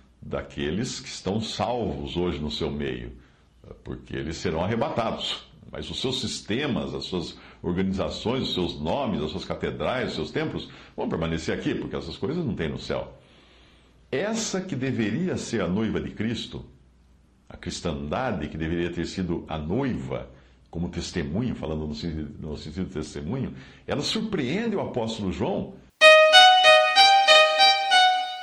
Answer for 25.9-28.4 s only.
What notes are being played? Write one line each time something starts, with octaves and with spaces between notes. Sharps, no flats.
D#5
F#5
D#5
G5
D#5
G5
F#5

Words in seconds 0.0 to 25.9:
daqueles que estão salvos hoje no seu meio, porque eles serão arrebatados. Mas os seus sistemas, as suas organizações, os seus nomes, as suas catedrais, os seus templos vão permanecer aqui, porque essas coisas não tem no céu. Essa que deveria ser a noiva de Cristo, a cristandade que deveria ter sido a noiva, como testemunho, falando no sentido, no sentido de testemunho, ela surpreende o apóstolo João